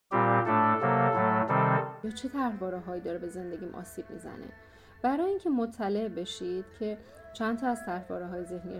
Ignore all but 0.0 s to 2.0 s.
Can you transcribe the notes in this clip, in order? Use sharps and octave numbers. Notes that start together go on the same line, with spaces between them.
A#2 G3 C4 G4
A2 A3 D4 A4
C3 F#3 A#3
A2 F#3 A3
C3 D#3 G3 C4 A4